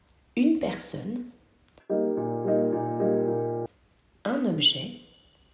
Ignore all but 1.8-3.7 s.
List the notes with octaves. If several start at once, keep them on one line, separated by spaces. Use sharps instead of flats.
G3 A#3 D#4
A#2
G3 A#3 D#4
A#2
G3 A#3 D#4
A#2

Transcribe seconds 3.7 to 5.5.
un objet,